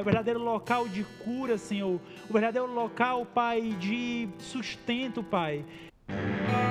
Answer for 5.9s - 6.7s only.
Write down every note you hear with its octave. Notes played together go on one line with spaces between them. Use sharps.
D2 G2
G2
A2 B3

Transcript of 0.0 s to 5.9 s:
O verdadeiro local de cura, Senhor. O verdadeiro local, Pai, de sustento, Pai.